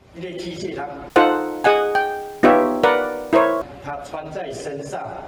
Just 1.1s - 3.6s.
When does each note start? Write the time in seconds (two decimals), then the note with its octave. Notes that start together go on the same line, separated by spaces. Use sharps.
1.16 D#4 F4 A4 C5 F#5
1.64 G#4 D#5 F#5 G#5
1.95 G5
2.43 B3 D#4 F4 G4 C#5 E5
2.84 A#4 B4 D5 F#5
3.33 E4 A#4 C5 C#5